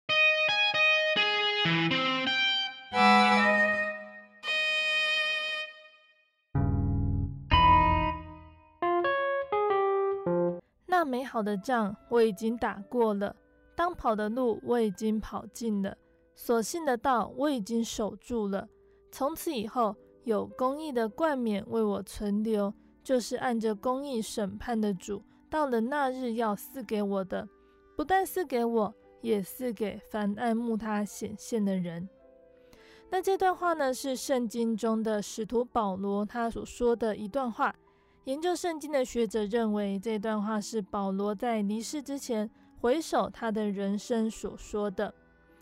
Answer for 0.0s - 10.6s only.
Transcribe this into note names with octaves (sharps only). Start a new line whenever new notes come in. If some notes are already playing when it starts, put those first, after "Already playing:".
D#5
G#5
D#5
G#4
E3
C4
G5
G#3 B4 F#5 G#5 D6 E6
D#5
D#5
D#1 G2 C#3
F1 B1 E2 D#4 B5
F4
C#5
G#4
G4
F3